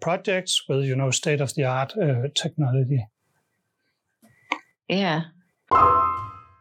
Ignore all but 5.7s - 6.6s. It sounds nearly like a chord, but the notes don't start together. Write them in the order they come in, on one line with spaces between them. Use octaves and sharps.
C6 E6 D#6